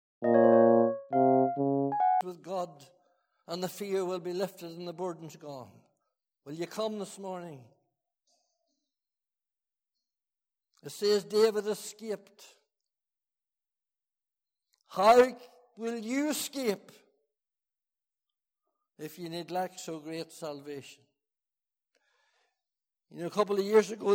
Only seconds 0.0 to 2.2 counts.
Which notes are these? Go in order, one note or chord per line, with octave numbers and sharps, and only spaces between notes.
A#2 D#5
C#5
C5
C#5
C3 F5
C#3
G#5
F#5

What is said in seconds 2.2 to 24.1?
with God and the fear will be lifted and the burden's gone. Will you come this morning? It says David escaped. How will you escape if you neglect so great salvation? You know, a couple of years ago